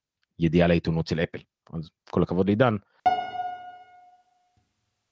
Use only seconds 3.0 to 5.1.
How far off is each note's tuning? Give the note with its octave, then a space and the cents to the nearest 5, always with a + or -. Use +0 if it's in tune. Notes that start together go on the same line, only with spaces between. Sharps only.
F#5 -45